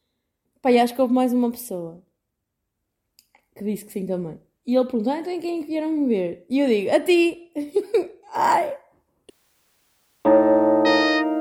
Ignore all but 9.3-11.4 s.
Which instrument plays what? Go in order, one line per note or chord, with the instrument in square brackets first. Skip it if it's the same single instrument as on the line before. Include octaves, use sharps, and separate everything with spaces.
[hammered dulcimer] A2 D#4 A5
[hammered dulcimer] A#4 F5 [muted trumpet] D#5